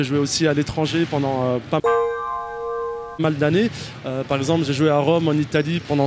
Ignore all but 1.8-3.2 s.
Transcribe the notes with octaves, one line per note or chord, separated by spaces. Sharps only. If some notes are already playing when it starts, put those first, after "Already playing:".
A#4 F5 G#5 C6 D6 G6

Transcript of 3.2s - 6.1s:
mal d'années. par exemple, j'ai joué à Rome en Italie pendant